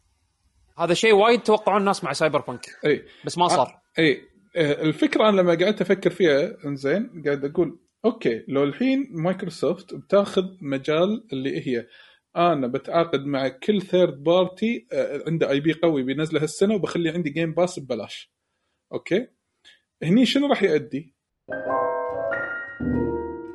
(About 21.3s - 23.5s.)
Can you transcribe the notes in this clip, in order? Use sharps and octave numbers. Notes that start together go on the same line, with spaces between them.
C5 D#5 G6
B4 D#5 E5 G5 A#5 C6
C5 C#5 E5
F6 A#6
E1 D#2 B3 D4
E4 F4 A#4 A#5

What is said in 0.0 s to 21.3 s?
هذا شيء وايد توقعوه الناس مع Cyberpunk إي. بس ما صار. إي. آه، الفكرة أنا لما قعدت أفكر فيها إنزين قاعد أقول okay لو الحين مايكروسوفت بتاخذ مجال اللي هي أنا بتعاقد مع كل third party عنده IP قوي بينزله هالسنة وبخلي عندي Game Pass ببلاش. okay. هني شنو راح يؤدي؟